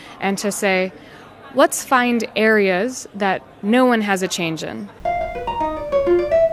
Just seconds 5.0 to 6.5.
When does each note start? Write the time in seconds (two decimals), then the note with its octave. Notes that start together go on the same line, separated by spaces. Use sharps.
5.05 F5
5.21 F5
5.35 B4
5.47 A#5
5.60 D#4
5.76 D5
5.92 C#5
6.06 F4
6.19 D5
6.31 E5